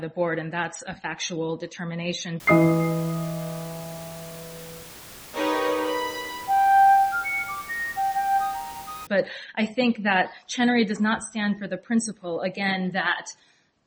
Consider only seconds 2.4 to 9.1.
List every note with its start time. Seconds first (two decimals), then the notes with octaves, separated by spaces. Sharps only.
2.47 E3 D#5 D#6 C7
5.34 D#4 G4 A#4 B4 C#5
5.87 B5
6.47 G5
7.12 F6
7.24 C#7
7.48 D6
7.68 A#6
7.96 G5
8.14 G5
8.40 D#6
8.54 A#5
8.86 D#6